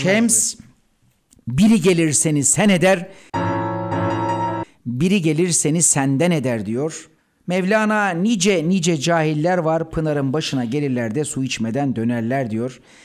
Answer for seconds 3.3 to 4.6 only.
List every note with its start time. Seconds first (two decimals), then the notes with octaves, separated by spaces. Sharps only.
3.34 A2 F3 C#4 E4 A#5
3.91 A2 F3 C#4 E4 A#5
4.10 A#5
4.29 A#5
4.42 A#5
4.48 E4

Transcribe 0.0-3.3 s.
Şems biri gelir seni sen eder,